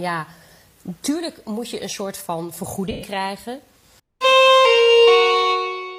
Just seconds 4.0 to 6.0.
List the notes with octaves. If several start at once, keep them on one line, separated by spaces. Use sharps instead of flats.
C5
A#4
F#4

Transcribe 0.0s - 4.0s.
ja, natuurlijk moet je een soort van vergoeding krijgen...